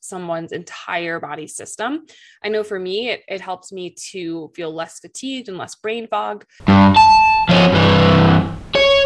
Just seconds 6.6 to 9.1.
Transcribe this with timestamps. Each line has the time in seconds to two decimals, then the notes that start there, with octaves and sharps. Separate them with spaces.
6.68 G2
6.97 A5
7.49 F3 C#4
7.72 G2 E3
8.75 C#5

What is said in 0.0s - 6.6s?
someone's entire body system. I know for me, it, it helps me to feel less fatigued and less brain fogged.